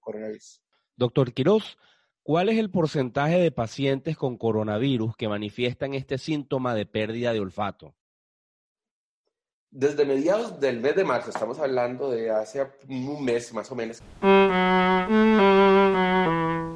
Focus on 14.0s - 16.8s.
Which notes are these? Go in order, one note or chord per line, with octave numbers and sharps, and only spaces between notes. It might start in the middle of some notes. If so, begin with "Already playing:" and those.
G3
F#3
A3
G3
F#3
E3